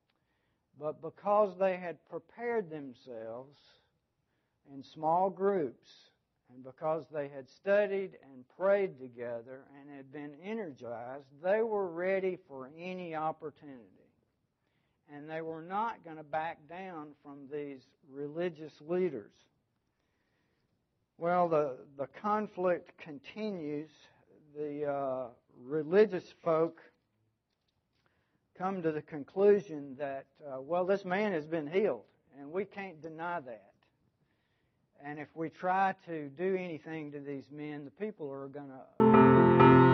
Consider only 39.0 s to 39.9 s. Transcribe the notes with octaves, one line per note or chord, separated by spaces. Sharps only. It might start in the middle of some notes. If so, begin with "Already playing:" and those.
Already playing: C3 A3
C3
F3
C3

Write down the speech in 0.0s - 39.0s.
but because they had prepared themselves in small groups and because they had studied and prayed together and had been energized, they were ready for any opportunity. And they were not going to back down from these religious leaders. Well, the, the conflict continues. The uh, religious folk come to the conclusion that, uh, well, this man has been healed, and we can't deny that. And if we try to do anything to these men, the people are going to